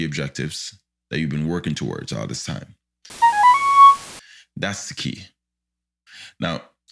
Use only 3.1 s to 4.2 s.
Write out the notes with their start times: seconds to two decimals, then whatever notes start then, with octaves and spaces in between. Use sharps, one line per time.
3.22 A#5
3.33 G#5
3.43 B5
3.54 C#6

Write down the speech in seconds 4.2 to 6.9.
That's the key. Now,